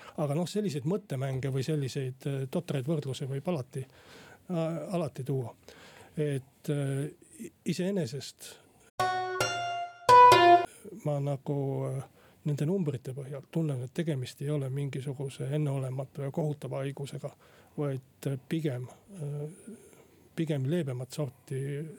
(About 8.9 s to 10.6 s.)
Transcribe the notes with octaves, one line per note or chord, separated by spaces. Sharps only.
F#4
F5
B4
F4